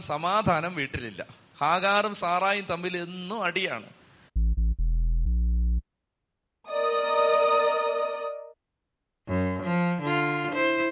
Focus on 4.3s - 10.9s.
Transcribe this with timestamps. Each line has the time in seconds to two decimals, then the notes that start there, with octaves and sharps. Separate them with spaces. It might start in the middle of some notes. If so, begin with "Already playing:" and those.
4.36 A1
4.57 A1
4.79 E1
5.26 A#1
6.69 A#4 D5 D#5 D#6
9.28 F#2
9.63 F3
10.02 D3 F4
10.51 E4 C5